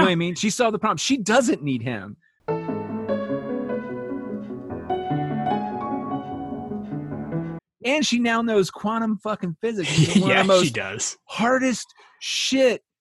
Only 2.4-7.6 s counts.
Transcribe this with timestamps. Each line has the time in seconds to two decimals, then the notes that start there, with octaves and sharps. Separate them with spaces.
2.48 E3 A4
2.68 G#2
2.89 A3
3.09 G#3 C#5
3.29 C#3
3.49 B3
3.69 A3 B4
3.89 B2
4.09 C#4
4.29 G#3
4.49 B2
4.70 E2
4.90 F#3 F#5
5.10 D3
5.30 A3
5.46 F#5
5.50 G#3 G#5
5.71 B2
5.81 C#6
5.91 C#4
6.11 C#3 F#5
6.31 E2
6.51 F#1
6.71 G#3
6.91 D3
7.11 D2
7.32 E3